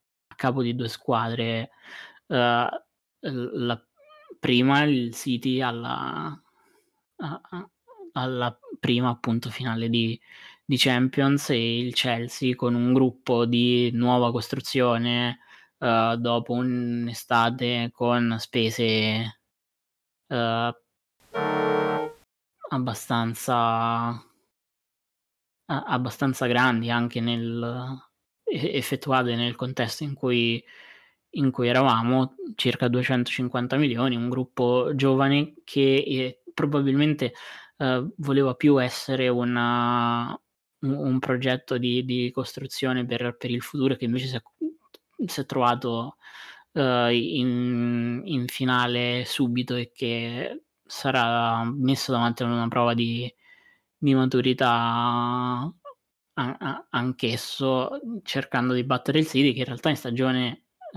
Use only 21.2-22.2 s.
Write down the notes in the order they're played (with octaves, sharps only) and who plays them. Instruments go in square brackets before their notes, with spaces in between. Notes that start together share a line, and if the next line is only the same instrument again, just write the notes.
[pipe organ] D3 F#3 A3 [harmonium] D#3 A4 [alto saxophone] A#4